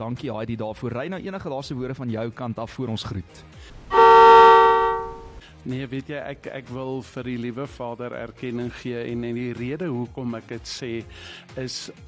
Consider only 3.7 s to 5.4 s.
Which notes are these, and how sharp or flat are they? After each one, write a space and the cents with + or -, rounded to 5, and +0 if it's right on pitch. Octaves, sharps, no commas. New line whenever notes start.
G4 -40 A#4 -40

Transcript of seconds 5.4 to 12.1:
Nee, weet jy ek ek wil vir die liewe Vader erkenning gee en en die rede hoekom ek dit sê is